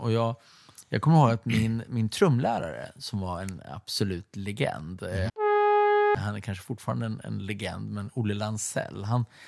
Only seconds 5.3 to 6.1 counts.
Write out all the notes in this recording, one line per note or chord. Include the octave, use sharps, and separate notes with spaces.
G#4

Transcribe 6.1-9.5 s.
han är kanske fortfarande en, en legend, men Olle Lansell, han,